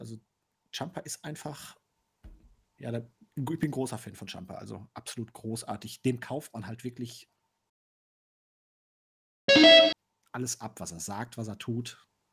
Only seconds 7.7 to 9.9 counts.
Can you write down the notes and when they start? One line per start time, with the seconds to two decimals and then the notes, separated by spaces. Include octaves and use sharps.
9.49 C#5
9.56 D#4
9.64 E5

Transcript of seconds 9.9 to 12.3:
alles ab, was er sagt, was er tut.